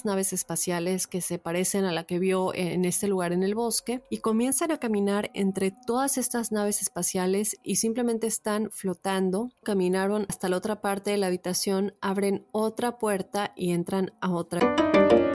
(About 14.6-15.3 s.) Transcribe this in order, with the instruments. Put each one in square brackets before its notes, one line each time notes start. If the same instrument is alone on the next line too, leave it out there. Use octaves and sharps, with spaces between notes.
[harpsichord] B3 [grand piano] D4
[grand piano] D#4 [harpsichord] E4
[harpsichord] G3 [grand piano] D4
[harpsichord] A#2 [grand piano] C#4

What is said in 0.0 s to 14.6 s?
naves espaciales que se parecen a la que vio en este lugar en el bosque y comienzan a caminar entre todas estas naves espaciales y simplemente están flotando. Caminaron hasta la otra parte de la habitación, abren otra puerta y entran a otra